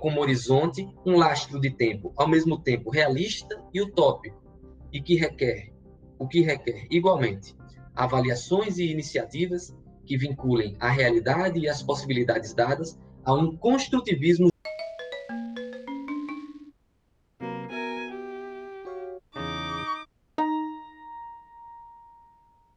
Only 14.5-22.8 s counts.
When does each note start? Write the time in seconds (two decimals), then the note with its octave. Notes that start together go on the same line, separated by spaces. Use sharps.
14.65 D#5
14.79 E5
14.99 B4
15.12 C#5
15.29 A#3
15.56 B4
15.73 C5
15.88 C#4
16.08 D4
16.29 D#4
17.41 C3 F#3 A#3 B4
17.70 B3 F#4 A#4 E5 G#5
18.10 G4
18.85 F#4 C#5 F5
19.36 E2 C#3 D#4 D6
20.38 D#4 A#5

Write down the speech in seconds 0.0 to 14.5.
como horizonte um lastro de tempo ao mesmo tempo realista e utópico, e que requer, o que requer igualmente avaliações e iniciativas que vinculem a realidade e as possibilidades dadas a um construtivismo